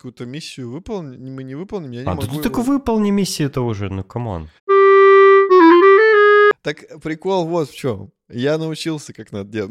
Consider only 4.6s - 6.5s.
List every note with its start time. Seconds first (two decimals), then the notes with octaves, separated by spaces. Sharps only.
4.69 G4
5.50 F#4
5.60 E4
5.71 F4
5.82 G4
5.98 A4
6.14 G#4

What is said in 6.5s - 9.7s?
Так прикол вот в чем. Я научился, как надо делать.